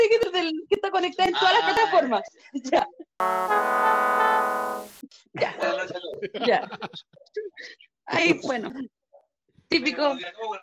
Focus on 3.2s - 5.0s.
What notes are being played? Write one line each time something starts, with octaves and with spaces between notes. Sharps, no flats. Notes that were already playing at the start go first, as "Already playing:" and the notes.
Already playing: F#3 A3
A2 G#3 B3 G#4
A4
A4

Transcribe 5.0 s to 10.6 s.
ya. Ya. Ay, bueno, típico.